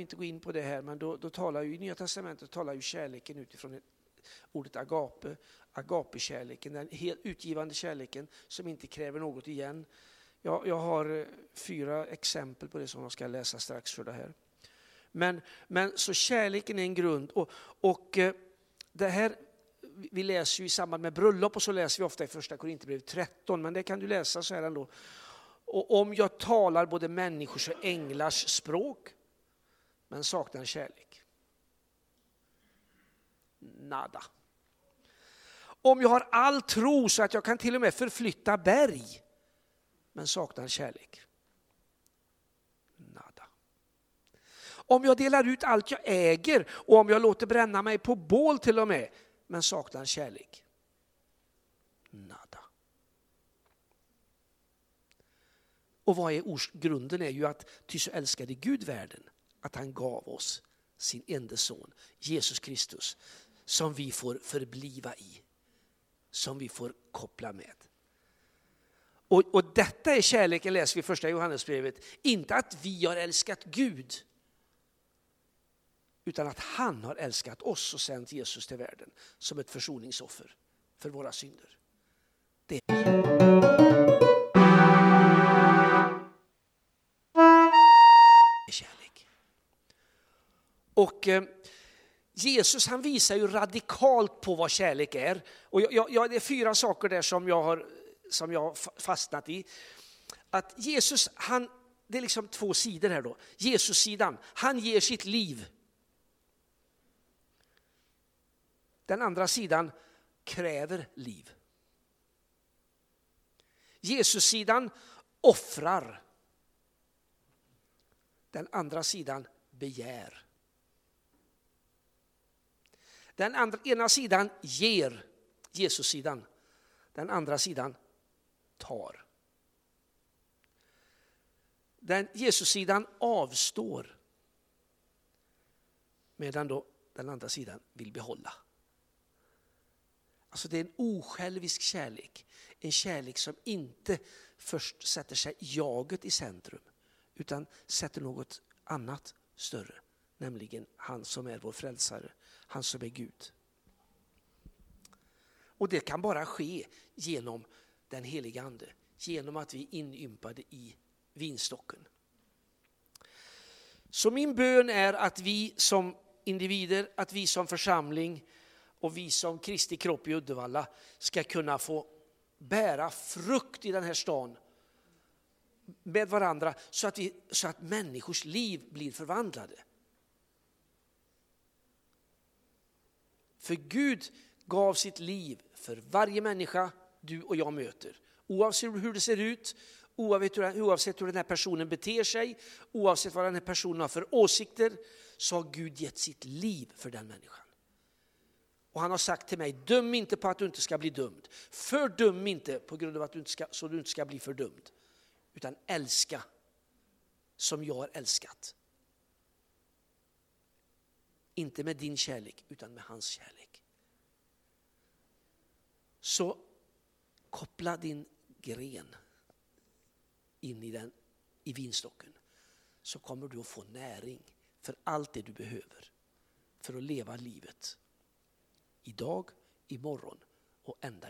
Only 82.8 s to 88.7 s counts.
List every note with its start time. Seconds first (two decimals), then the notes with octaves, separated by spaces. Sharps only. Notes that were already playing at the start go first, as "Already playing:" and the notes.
82.89 A3
83.06 F#3
83.24 D3
83.40 F#3
83.62 C#4
83.78 D#4
83.90 D3
84.08 C#5
84.21 B4
84.55 E3 F#3 B3 F#4 G4
87.37 E4
87.73 A#5